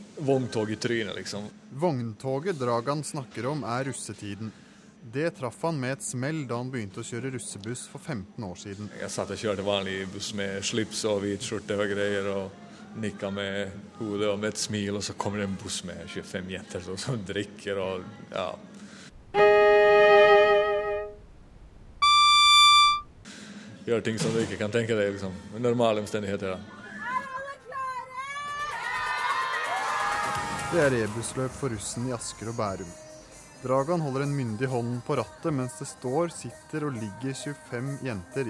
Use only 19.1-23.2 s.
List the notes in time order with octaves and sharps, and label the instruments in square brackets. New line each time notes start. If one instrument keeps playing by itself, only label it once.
[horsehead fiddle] G#4 D#5
[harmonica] D6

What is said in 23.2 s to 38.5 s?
gjør ting som du ikke kan tenke deg. liksom. Normale omstendigheter. da. Det er rebusløp for russen i Asker og Bærum. Dragan holder en myndig hånd på rattet mens det står, sitter og ligger 25 jenter